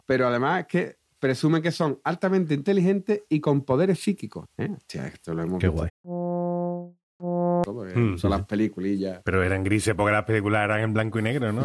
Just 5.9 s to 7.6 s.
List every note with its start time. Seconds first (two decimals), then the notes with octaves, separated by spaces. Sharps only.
6.07 F3
7.23 F3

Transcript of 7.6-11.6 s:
todo, ¿eh? Mm, son las peliculillas. Pero eran grises porque las películas eran en blanco y negro, ¿no?